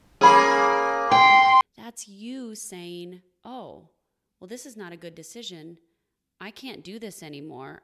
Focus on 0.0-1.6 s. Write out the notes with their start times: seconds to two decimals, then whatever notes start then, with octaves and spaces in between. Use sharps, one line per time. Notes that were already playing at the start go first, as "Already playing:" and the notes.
0.21 A#3 C#4 G#4 B5
1.11 G5 C6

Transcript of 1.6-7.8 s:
that's you saying, oh, well, this is not a good decision. I can't do this anymore.